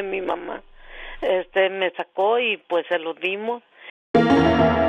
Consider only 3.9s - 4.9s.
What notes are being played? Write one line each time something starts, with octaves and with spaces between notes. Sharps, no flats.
E3 A#3
C#4
E2
E4
E2 E4